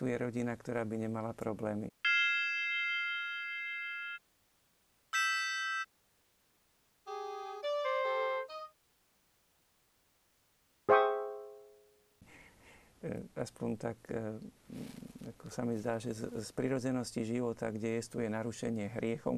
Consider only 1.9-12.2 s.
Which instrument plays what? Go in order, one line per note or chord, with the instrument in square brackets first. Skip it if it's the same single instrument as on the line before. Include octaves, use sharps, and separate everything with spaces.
[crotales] F6 G#6 C7 E7 G7
E6 G6 B6 E7
[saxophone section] G4 G#4
D5
[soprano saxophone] C5
[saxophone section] G4 A4
D#5
[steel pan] G#4 C5 E5 G5 C#6 D#6